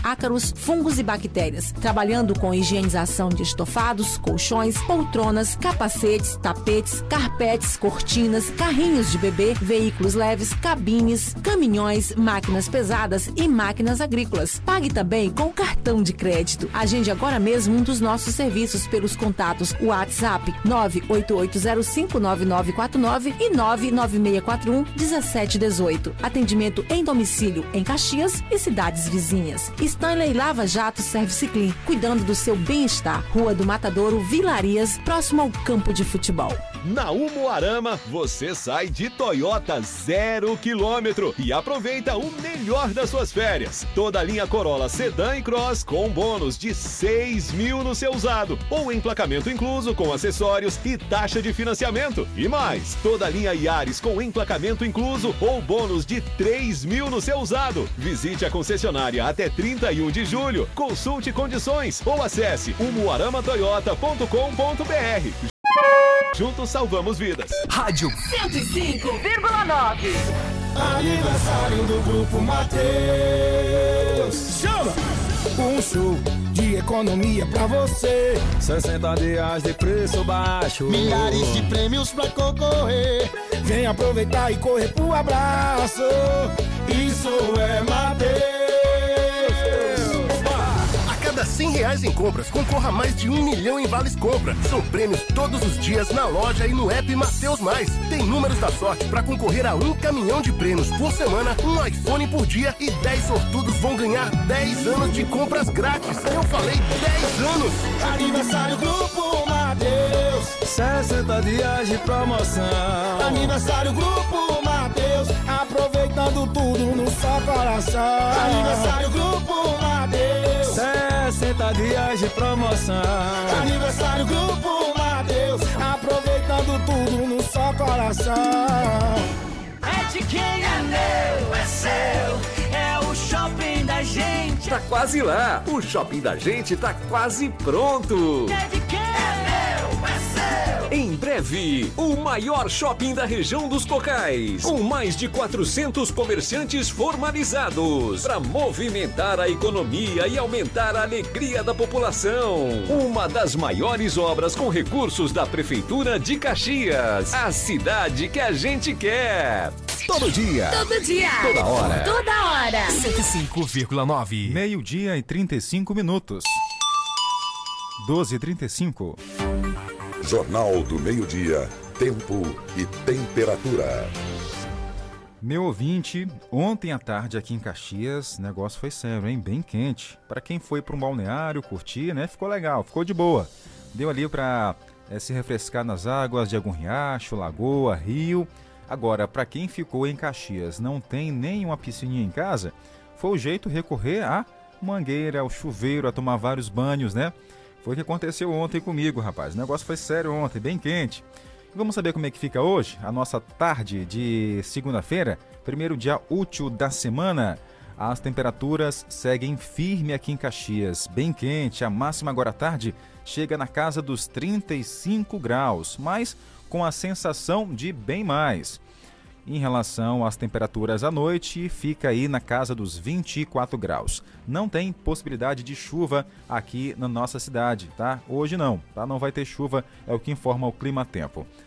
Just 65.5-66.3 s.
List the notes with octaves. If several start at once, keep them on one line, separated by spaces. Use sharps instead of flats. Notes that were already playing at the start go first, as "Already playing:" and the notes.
G#5
C6
D5
C#5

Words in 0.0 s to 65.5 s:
ácaros, fungos e bactérias, trabalhando com higienização de estofados, colchões, poltronas, capacetes, tapetes, carpetes, cortinas, carrinhos de bebê, veículos leves, cabines, caminhões, máquinas pesadas e máquinas agrícolas. Pague também com cartão de crédito. Agende agora mesmo um dos nossos serviços serviços pelos contatos WhatsApp 988059949 e 996411718. Atendimento em domicílio em Caxias e cidades vizinhas. Stanley Lava Jato Service Clean, cuidando do seu bem-estar. Rua do Matadouro, Vilarias, próximo ao campo de futebol. Na Umuarama, você sai de Toyota zero quilômetro e aproveita o melhor das suas férias. Toda a linha Corolla Sedan e Cross com bônus de 6 mil no seu usado ou emplacamento incluso com acessórios e taxa de financiamento. E mais, toda a linha Yaris com emplacamento incluso ou bônus de 3 mil no seu usado. Visite a concessionária até 31 de julho. Consulte condições ou acesse umuaramatoyota.com.br.